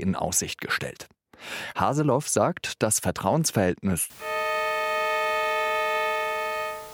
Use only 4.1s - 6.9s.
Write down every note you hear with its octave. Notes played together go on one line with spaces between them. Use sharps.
A4 D#5